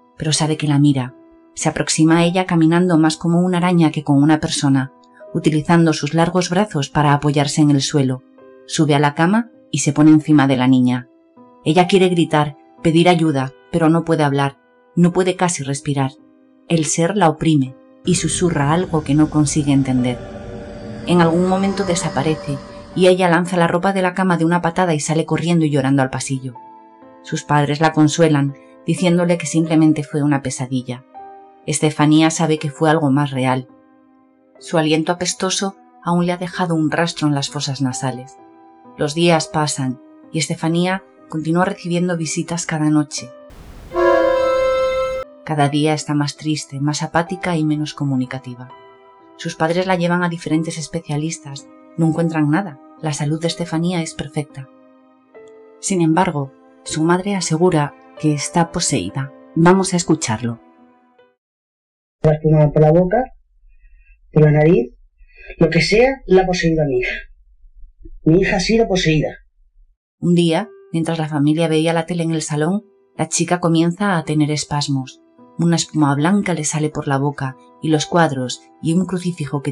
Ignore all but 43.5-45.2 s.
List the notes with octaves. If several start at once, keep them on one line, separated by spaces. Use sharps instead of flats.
E4 F4 C5 C#5
E6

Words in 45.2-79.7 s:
Cada día está más triste, más apática y menos comunicativa. Sus padres la llevan a diferentes especialistas. No encuentran nada. La salud de Estefanía es perfecta. Sin embargo, su madre asegura que está poseída. Vamos a escucharlo. por la boca, por la nariz, lo que sea, la ha poseído a mi hija. Mi hija ha sido poseída. Un día, mientras la familia veía la tele en el salón, la chica comienza a tener espasmos. Una espuma blanca le sale por la boca y los cuadros y un crucifijo que